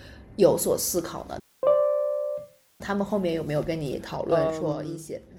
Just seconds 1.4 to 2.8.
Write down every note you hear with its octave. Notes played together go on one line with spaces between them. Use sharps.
C5 D5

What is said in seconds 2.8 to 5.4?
他们后面有没有跟你讨论嗯说一些？